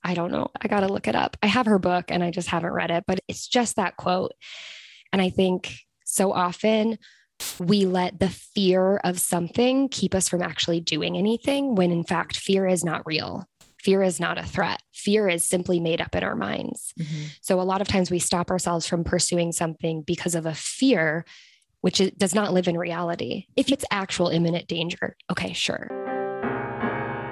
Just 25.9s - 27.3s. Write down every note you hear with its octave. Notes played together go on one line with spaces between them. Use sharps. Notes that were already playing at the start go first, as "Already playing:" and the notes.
Already playing: G3 C4 G4 D5
G3 C4 G4 D5
C2 A#2 G#3
C2 A#2 G#3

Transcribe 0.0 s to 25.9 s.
I don't know. I got to look it up. I have her book and I just haven't read it, but it's just that quote. And I think so often we let the fear of something keep us from actually doing anything when in fact fear is not real. Fear is not a threat. Fear is simply made up in our minds. Mm-hmm. So a lot of times we stop ourselves from pursuing something because of a fear which does not live in reality. If it's actual imminent danger, okay, sure.